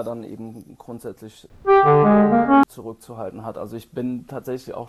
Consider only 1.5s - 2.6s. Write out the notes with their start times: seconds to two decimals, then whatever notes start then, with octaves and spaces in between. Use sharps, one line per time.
1.67 G4
1.85 D3
2.03 G#3
2.31 A#3
2.47 C#4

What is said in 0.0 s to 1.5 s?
dann eben grundsätzlich